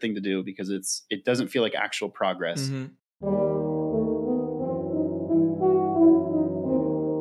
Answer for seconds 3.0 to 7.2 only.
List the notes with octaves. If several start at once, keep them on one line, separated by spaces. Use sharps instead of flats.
D#2 D#3 G3
D#2 D#3 A3
B3
F#2 E3 C4
D#4
G2 E3 E4
F#4
F#2 E3 E4
D#4
D#2 D#3 C4